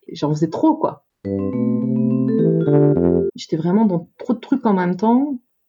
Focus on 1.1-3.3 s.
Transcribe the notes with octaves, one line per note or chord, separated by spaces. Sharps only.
G2 B4
C4
B2 A3
C3 A3
B3
C4
A4
E3 G4
F4
D3 G4
F2